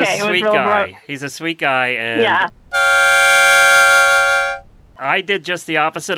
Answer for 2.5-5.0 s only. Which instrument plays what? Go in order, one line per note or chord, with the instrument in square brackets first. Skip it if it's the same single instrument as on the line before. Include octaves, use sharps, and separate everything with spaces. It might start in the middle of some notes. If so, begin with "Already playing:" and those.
[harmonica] C#5 F5 G5